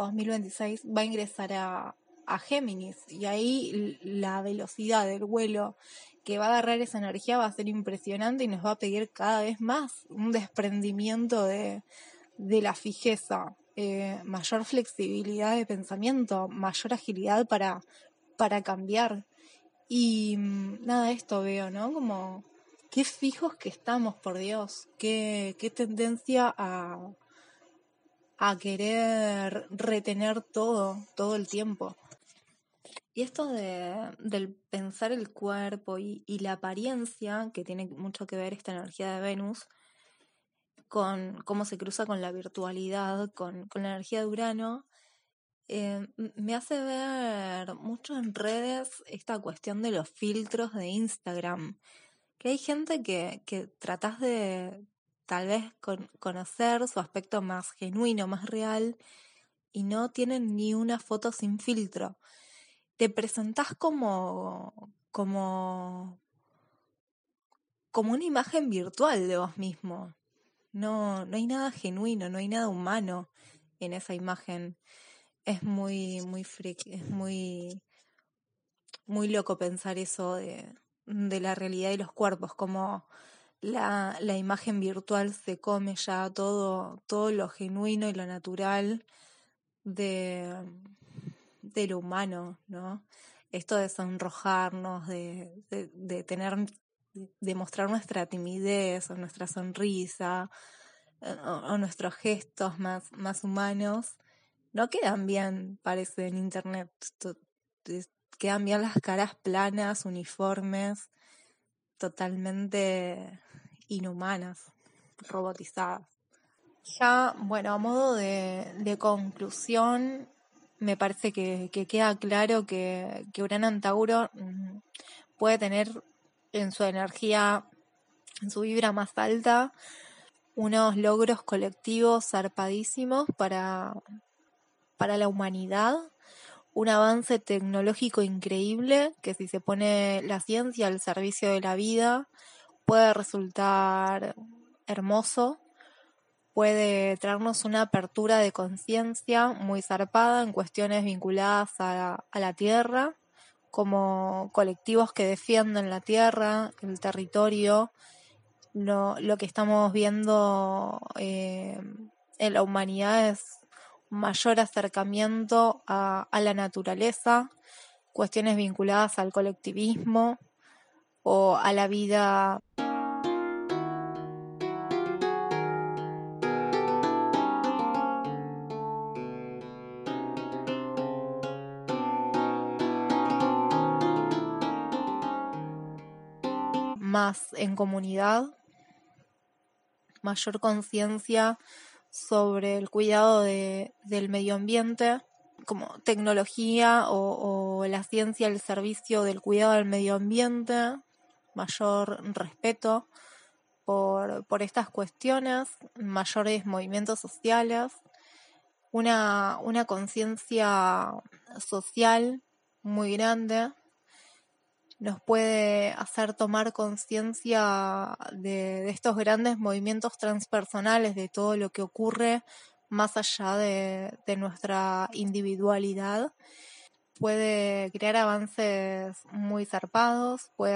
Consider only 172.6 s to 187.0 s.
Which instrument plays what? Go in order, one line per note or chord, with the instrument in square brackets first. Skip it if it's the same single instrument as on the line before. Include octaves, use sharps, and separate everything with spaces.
[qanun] A#3 C#4 D#4
A#3 D#4 F4
D#3 E4 F#4
D#3
F#3 E4 F#4
F4 G4
F#3
F#4 G#4
D#3 G#4 A#4
D#3
B2 G#4 A#4
G4 A4
B3
D4 E4
G3 C#4 D#4
C4 D4
A#3
C#4
D3
A3
B2
B2
C3 C#4 D#4
C#4 D#4
C3
C4 D4
C#3 C4
C#3 C#4
B2 C4 D4
B2 C#4 D#4
B2 D4 E4
C#4 D#4
B2 C#4
C4 D4
D#3 C#4 D#4
D#4 F4
A3
D4 E4
A#3 C#4 D#4
C4 D4
G3
C#4 D#4
D#3
D#3
G3 C4 D4
C4 D4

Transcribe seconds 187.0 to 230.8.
más en comunidad, mayor conciencia sobre el cuidado del medio ambiente, como tecnología o, la ciencia al servicio del cuidado del medio ambiente, mayor respeto por, por estas cuestiones, mayores movimientos sociales una, una conciencia social muy grande, nos puede hacer tomar conciencia de, estos grandes movimientos transpersonales, de todo lo que ocurre más allá de, de nuestra individualidad. Puede crear avances muy zarpados, puede